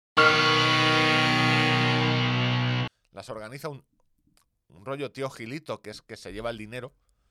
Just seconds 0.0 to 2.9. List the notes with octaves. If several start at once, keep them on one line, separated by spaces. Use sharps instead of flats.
B1 D#3 B4 C#6 F6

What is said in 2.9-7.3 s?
las organiza un, un rollo tío Gilito, que es que se lleva el dinero,